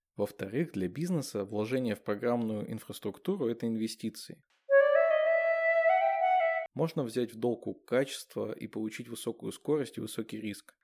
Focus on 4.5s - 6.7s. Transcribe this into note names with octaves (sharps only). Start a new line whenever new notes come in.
C#5
D5
E5
D#5
E5
F#5
G5
F#5
E5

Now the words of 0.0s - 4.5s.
Во-вторых, для бизнеса вложение в программную инфраструктуру– это инвестиции.